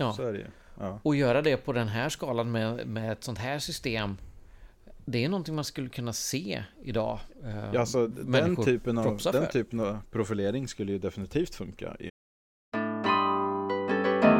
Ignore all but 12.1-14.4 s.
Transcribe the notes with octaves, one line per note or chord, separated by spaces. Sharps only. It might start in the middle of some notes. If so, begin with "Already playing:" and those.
A2 D4
G2 D4 B5 C6 D#6
B4
G3 C#4 A4
G4 B4 C#5
E2 D#3 E3 A3 D4 D#5